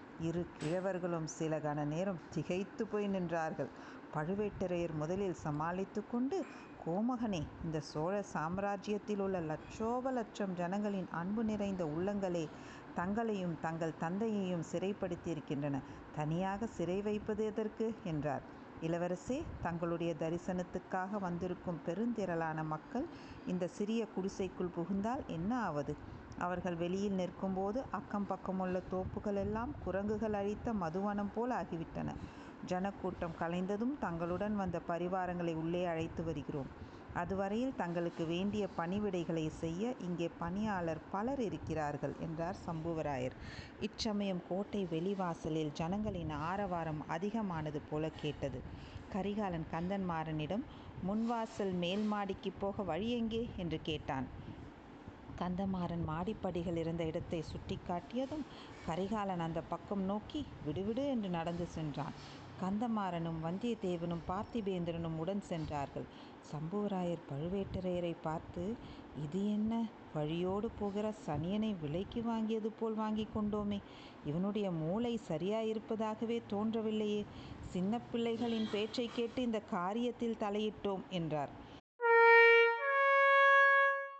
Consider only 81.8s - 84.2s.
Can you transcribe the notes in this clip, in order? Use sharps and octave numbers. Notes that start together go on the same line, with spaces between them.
A#4
C#5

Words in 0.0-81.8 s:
இரு கிழவர்களும் சில கண நேரம் திகைத்து போய் நின்றார்கள். பழுவேட்டரையர் முதலில் சமாளித்து கொண்டு கோமகனே இந்த சோழ சாம்ராஜ்யத்தில் உள்ள லட்சோப லட்சம் ஜனங்களின் அன்பு நிறைந்த உள்ளங்களே தங்களையும் தங்கள் தந்தையையும் சிறைப்படுத்தியிருக்கின்றன. தனியாக சிறை வைப்பது எதற்கு? என்றார். இளவரசே தங்களுடைய தரிசனத்துக்காக வந்திருக்கும் பெருந்திரளான மக்கள் இந்த சிறிய குடிசைக்குள் புகுந்தால் என்ன ஆவது? அவர்கள் வெளியில் நிற்கும்போது அக்கம் பக்கமுள்ள தோப்புகள் எல்லாம் குரங்குகள் அழித்த மதுவனம் போல் ஆகிவிட்டன. ஜனக்கூட்டம் கலைந்ததும் தங்களுடன் வந்த பரிவாரங்களை உள்ளே அழைத்து வருகிறோம். அதுவரையில் தங்களுக்கு வேண்டிய பணிவிடைகளை செய்ய இங்கே பணியாளர் பலர் இருக்கிறார்கள் என்றார் சம்புவராயர். இச்சமயம் கோட்டை வெளிவாசலில் ஜனங்களின் ஆரவாரம் அதிகமானது போல கேட்டது. கரிகாலன் கந்தன்மாறனிடம் முன்வாசல் மேல் மாடிக்கு போக வழி எங்கே? என்று கேட்டான். கந்தமாறன் மாடிப்படிகள் இருந்த இடத்தை சுட்டி காட்டியதும் கரிகாலன் அந்த பக்கம் நோக்கி விடுவிடு என்று நடந்து சென்றான். கந்தமாறனும் வந்தியத்தேவனும் பார்த்திபேந்திரனும் உடன் சென்றார்கள். சம்புவராயர் பழுவேட்டரையரை பார்த்து இது என்ன? வழியோடு போகிற சனியனை விலைக்கு வாங்கியது போல் வாங்கி கொண்டோமே. இவனுடைய மூளை சரியாயிருப்பதாகவே தோன்றவில்லையே. சின்ன பிள்ளைகளின் பேச்சை கேட்டு இந்த காரியத்தில் தலையிட்டோம் என்றார்.